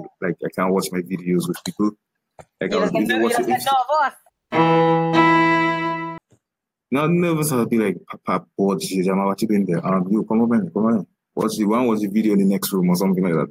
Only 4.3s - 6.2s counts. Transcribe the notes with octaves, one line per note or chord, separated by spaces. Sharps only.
E3
E4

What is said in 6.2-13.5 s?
Not nervous. I'll be like, Papa, what what you in there? Um, you come on, come on. Watch the one was the video in the next room or something like that.